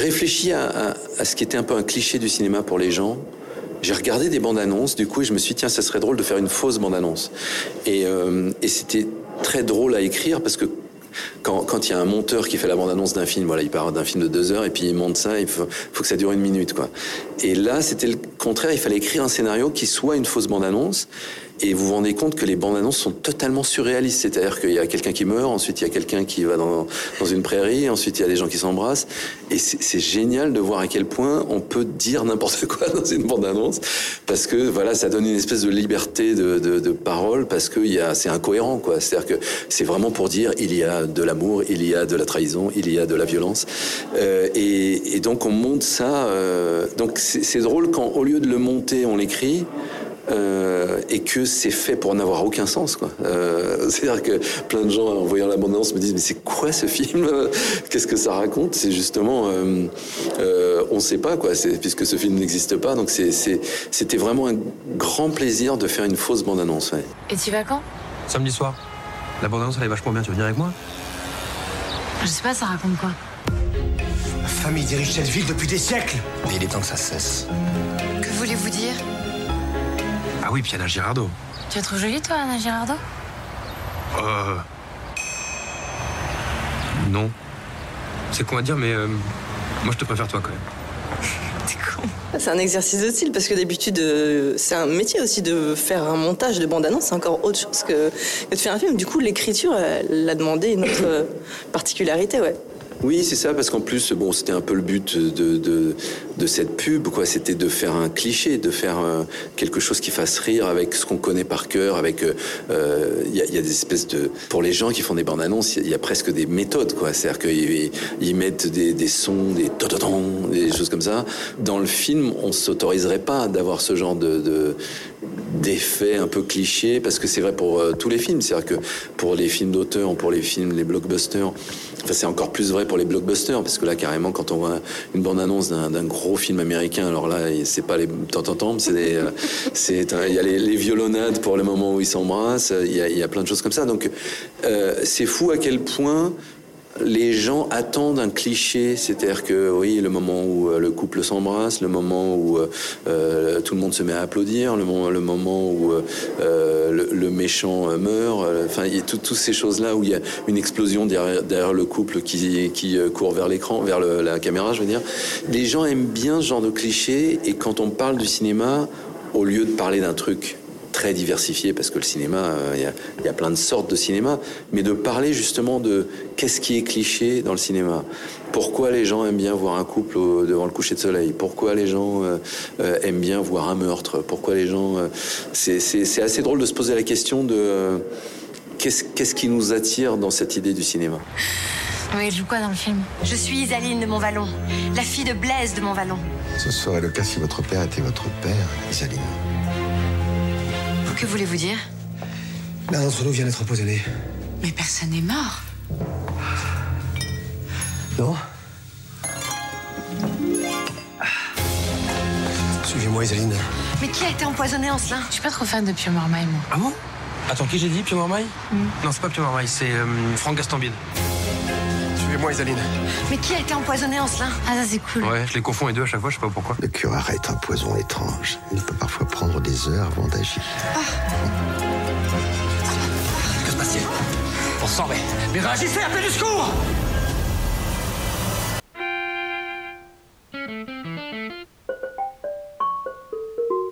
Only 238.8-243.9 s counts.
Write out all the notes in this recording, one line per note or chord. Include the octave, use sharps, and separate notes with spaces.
F4 G5
C#4
A3
C4
E3
D4
A3
F4
C5
C5
G5
D5
C#6
C5
A4
A#4
F#4